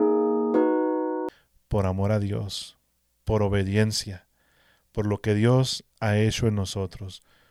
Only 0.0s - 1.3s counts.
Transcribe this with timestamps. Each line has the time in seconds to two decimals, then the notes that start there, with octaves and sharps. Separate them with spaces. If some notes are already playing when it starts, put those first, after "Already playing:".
Already playing: A#3 D#4 G#4
0.54 D#4 F#4 B4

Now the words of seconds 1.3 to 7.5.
Por amor a Dios, por obediencia, por lo que Dios ha hecho en nosotros,